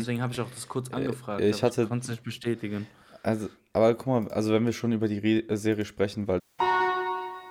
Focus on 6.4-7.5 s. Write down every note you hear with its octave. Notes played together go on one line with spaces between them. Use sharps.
F#4 A#5